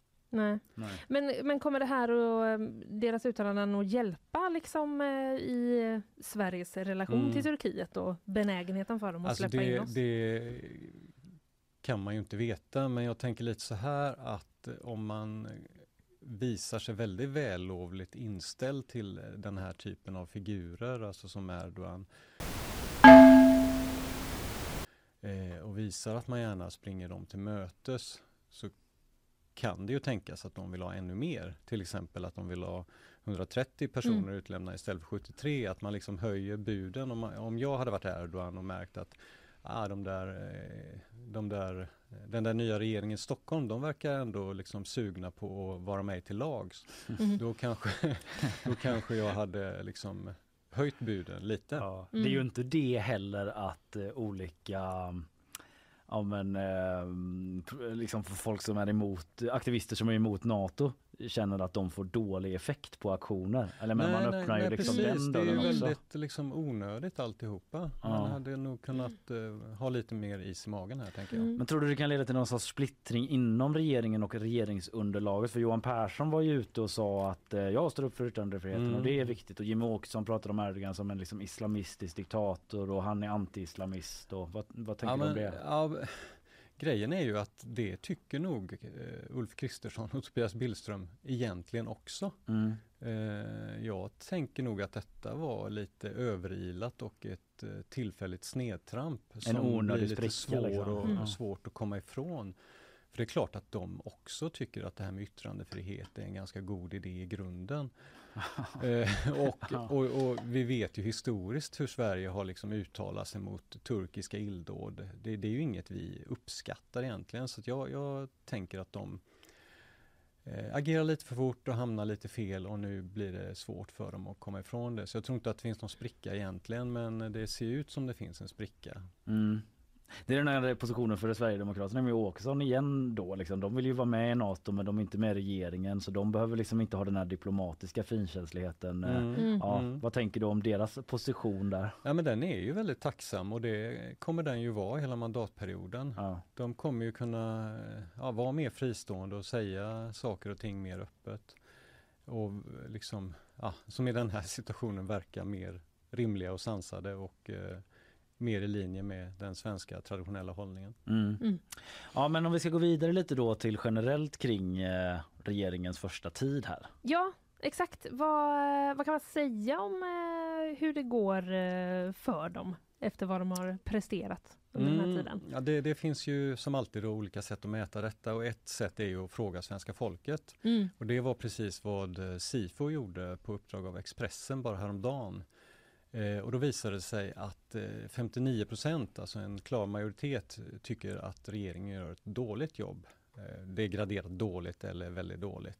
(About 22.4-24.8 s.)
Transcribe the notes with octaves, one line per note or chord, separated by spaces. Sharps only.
C4 E5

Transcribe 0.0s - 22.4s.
Nej. Nej. Men, men kommer det här och eh, deras uttalanden att hjälpa liksom eh, i Sveriges relation Mm. till Turkiet och benägenheten för dem att Alltså släppa in det, oss? det kan man ju inte veta, men jag tänker lite så här att om man visar sig väldigt vällovligt inställd till den här typen av figurer, alltså som Erdogan,